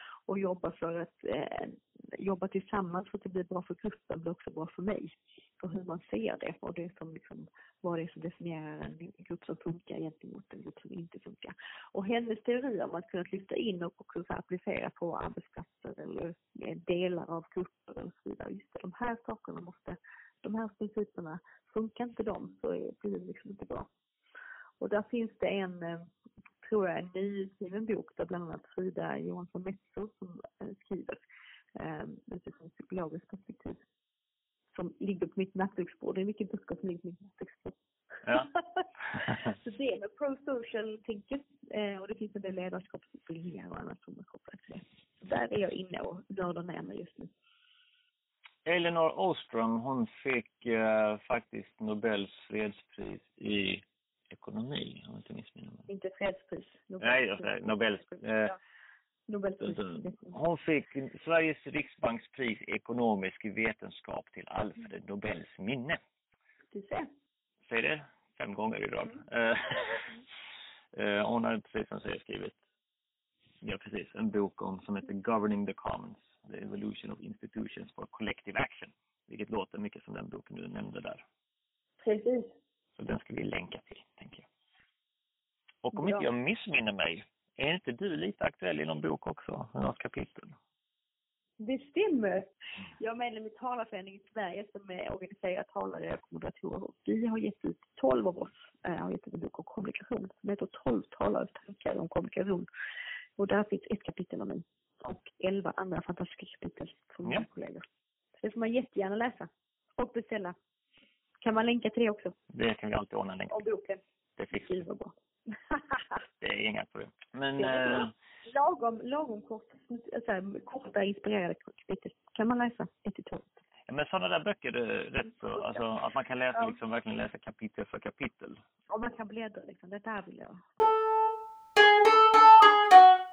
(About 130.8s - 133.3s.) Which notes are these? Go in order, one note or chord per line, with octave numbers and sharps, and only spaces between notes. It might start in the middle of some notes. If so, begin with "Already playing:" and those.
Already playing: A4
G#4
A4
A4
G#4
F#4